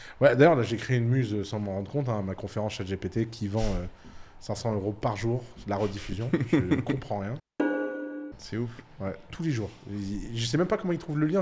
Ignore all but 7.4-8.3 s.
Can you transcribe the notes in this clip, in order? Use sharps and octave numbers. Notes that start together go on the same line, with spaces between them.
D4 G#4 C5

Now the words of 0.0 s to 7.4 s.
Ouais, d'ailleurs, là, j'ai créé une muse euh, sans m'en rendre compte. hein, ma conférence chat GPT qui vend euh, 500 euros par jour, la rediffusion. je ne comprends rien.